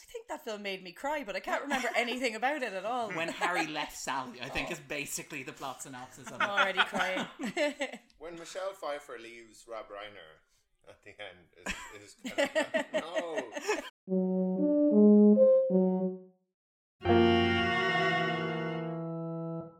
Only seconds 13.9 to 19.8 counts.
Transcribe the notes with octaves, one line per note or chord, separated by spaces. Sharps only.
F#3
D4
G#3
C5
F#3
F#2 F3 A#3 F#4 F5 G5
E3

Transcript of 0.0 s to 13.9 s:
I think that film made me cry, but I can't remember anything about it at all. When Harry left Sally, I think is basically the plot synopsis of it. I'm already crying. when Michelle Pfeiffer leaves Rob Reiner at the end, is, is kind of, no,